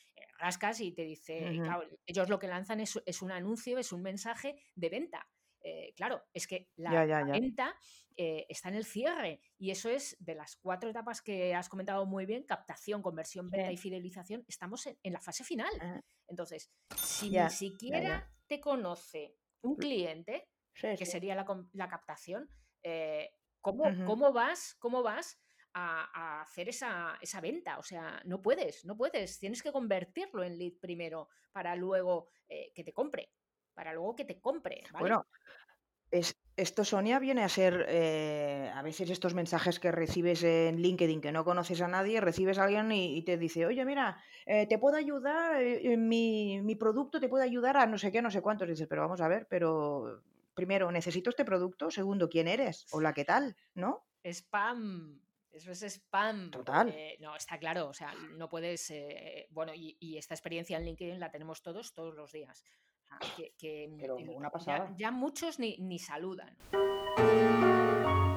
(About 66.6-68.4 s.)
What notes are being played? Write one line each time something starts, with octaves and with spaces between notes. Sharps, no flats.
G4 D#5 B5
A#2 A3 G#4 G5 A5
F#4 G#4 D#5 F5
F#2 D#5 A#5 C#6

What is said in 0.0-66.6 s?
Eh, rascas y te dice, claro, ellos lo que lanzan es, es, un anuncio, es un mensaje de venta. Eh, claro, es que la, venta eh, está en el cierre y eso es de las cuatro etapas que has comentado muy bien, captación, conversión, venta y fidelización, estamos en, la fase final. Ah. Entonces, si ni siquiera te conoce un cliente, que sería la, captación, eh, ¿cómo, vas? ¿Cómo vas? A, hacer esa, esa, venta. O sea, no puedes, no puedes. Tienes que convertirlo en lead primero para luego que te compre para luego que te compre. Bueno, es, esto, Sonia, viene a ser eh, a veces estos mensajes que recibes en LinkedIn que no conoces a nadie, recibes a alguien y, te dice, oye, mira, eh, te puedo ayudar, eh, mi, mi, producto te puede ayudar a no sé qué, no sé cuántos. dices, pero vamos a ver, pero primero, necesito este producto, segundo, ¿quién eres? Hola, ¿qué tal? ¿No? Spam. Eso es spam. Total. no, está claro. O sea, no puedes. bueno, y, y, esta experiencia en LinkedIn la tenemos todos, todos los días. Que, mm, Ya, muchos ni, saludan.